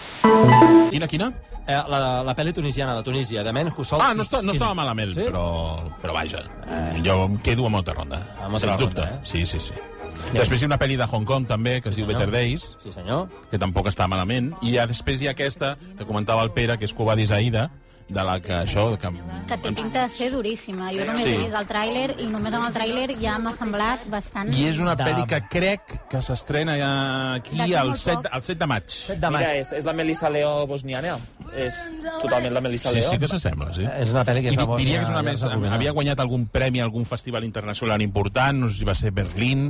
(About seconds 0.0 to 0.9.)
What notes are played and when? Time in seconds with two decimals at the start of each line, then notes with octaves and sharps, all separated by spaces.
0.24 A3 B5
0.43 B2
0.48 B5
0.52 A5
0.62 E4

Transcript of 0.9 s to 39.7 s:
Quina, quina? Eh, la, la pel·li tunisiana de Tunísia, The Man Who Sold Ah, no, està, no estava malament, Sí? però, però vaja, jo em quedo amb altra ronda, Otra sens dubte. Ronda, eh? Sí, sí, sí. Després hi ha una pel·li de Hong Kong també, que es diu senyor. Better Days, Sí, senyor. que tampoc està malament, i ja després hi ha aquesta que comentava el Pere, que és Covadis Aida, de la que això... Que, Que té pinta de ser duríssima. Jo només Sí. he vist el tràiler i només amb el tràiler ja m'ha semblat bastant... I és una De- pel·li que crec que s'estrena aquí D'aquí el molt 7, poc. el 7 de maig. De maig. Mira, és, és la Melissa Leo bosniana. És totalment la Melissa Sí, Leo. sí que s'assembla, sí. És una pel·li que I és Bòsnia diria que és una i més... Havia guanyat algun premi a algun festival internacional important, no sé si va ser Berlín,